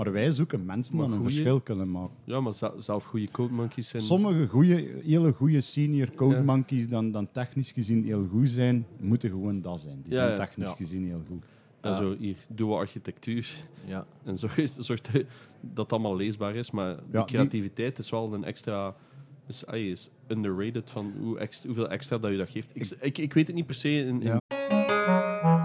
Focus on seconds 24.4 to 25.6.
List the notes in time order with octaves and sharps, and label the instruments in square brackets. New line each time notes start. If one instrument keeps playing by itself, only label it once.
[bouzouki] C#4
[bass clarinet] G#3 [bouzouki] C#4
[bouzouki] G#3
[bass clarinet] F#3
E3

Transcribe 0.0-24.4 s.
Maar wij zoeken mensen die een verschil kunnen maken. ja, maar zelf goede code monkeys zijn. Sommige goeie, hele goede senior code Ja. monkeys, dan, dan technisch gezien heel goed zijn, moeten gewoon dat zijn. Die Ja, zijn technisch Ja. gezien heel goed. En zo, hier, doe wat architectuur. Ja. En zorg, zorg dat het allemaal leesbaar is. Maar Ja, die- creativiteit is wel een extra is, underrated van hoe hoeveel extra dat je dat geeft. Ik, ik, ik weet het niet per se in, in Ja.